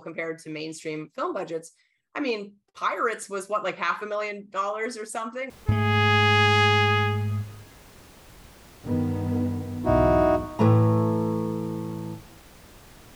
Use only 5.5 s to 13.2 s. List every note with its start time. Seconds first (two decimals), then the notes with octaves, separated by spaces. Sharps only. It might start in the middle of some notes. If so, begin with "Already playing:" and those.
5.68 G#2 A3 G#4
8.83 G2 D#3 B3
9.85 B1 E2 G#2 D#4 E4 F#4
10.59 A2 E3 A3 A#5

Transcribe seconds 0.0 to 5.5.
compared to mainstream film budgets, I mean, Pirates was what like half a million dollars or something,